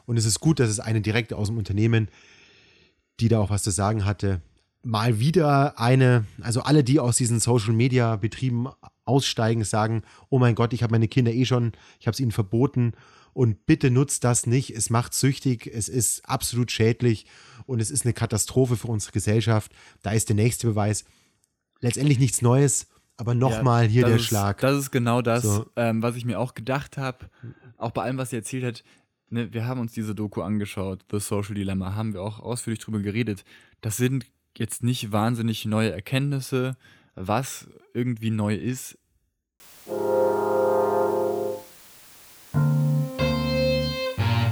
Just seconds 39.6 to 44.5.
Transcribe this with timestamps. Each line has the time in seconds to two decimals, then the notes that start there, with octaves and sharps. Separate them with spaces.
39.88 G#2 C3 F3
42.54 D3 A#3 C4
43.19 D2 A#3 C5
44.18 G2 A#2